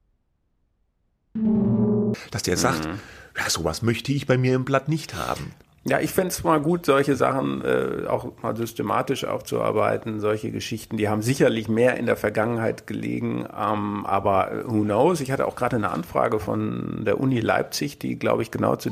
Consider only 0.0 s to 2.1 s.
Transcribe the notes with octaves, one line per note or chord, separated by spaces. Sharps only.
A3
G3
B2
A#2
G#3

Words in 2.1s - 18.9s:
dass der mhm. sagt, ja, sowas möchte ich bei mir im Blatt nicht haben. Ja, ich fände es mal gut, solche Sachen äh, auch mal systematisch aufzuarbeiten. Solche Geschichten, die haben sicherlich mehr in der Vergangenheit gelegen, ähm, aber who knows? Ich hatte auch gerade eine Anfrage von der Uni Leipzig, die, glaube ich, genau zu